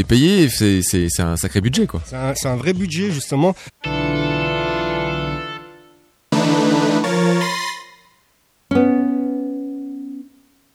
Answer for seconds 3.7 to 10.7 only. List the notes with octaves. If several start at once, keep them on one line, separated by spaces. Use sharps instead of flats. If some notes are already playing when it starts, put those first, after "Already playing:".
B1 D3 E3 D4 F4 A4 C#7
D3 E3 A3 D4 D#4 B4
F3 A#4 C#5 A6
B5 C6 A6 A#6 C7 D#7
B3 C#4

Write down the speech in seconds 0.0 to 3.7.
payer. C'est, un sacré budget quoi. C'est un, un vrai budget justement.